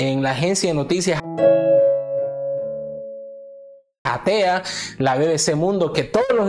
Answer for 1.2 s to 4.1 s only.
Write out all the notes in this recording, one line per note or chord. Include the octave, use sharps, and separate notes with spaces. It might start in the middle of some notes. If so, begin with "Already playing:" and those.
Already playing: E3
C#3 C#5 E5
C#3
C#3
D2